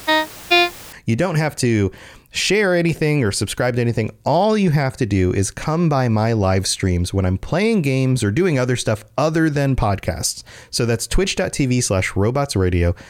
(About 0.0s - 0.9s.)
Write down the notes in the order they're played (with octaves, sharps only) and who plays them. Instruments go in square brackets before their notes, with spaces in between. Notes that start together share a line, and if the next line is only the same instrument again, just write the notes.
[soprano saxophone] D#4
F4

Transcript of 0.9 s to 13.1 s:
You don't have to share anything or subscribe to anything. All you have to do is come by my live streams when I'm playing games or doing other stuff other than podcasts. So that's twitch.tv slash robotsradio.